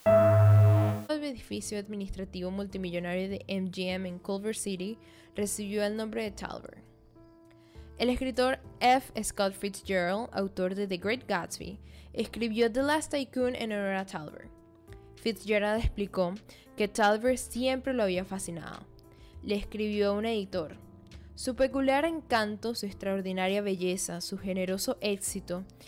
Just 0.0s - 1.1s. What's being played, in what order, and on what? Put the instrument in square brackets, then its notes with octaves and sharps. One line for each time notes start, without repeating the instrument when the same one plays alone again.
[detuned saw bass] G#2 [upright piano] E5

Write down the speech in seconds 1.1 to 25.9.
edificio administrativo multimillonario de MGM en Culver City recibió el nombre de Talbert. El escritor F. Scott Fitzgerald, autor de The Great Gatsby, escribió The Last Tycoon en honor a Talbert. Fitzgerald explicó que Talbert siempre lo había fascinado. Le escribió a un editor. Su peculiar encanto, su extraordinaria belleza, su generoso éxito,